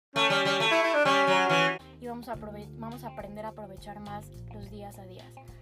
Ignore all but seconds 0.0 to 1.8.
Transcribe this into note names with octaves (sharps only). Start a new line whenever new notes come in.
A3 C#4
G3
G3
A3
E4
E4
D4
G3 C#4
F#3
E3 C#4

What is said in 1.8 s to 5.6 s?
y vamos a, vamos a aprender a aprovechar más los días a días.